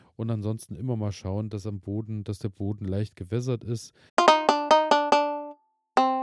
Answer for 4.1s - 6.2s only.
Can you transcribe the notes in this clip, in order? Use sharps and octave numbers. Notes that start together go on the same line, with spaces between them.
F4
D#4
D4
D#4
D4
D4
C4